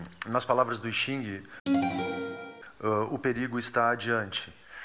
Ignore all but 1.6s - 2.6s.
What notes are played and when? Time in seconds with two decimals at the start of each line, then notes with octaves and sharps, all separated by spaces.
1.66 C#4
1.74 F5
1.82 G5
1.90 E4
1.98 A#4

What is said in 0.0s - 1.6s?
nas palavras do Xing,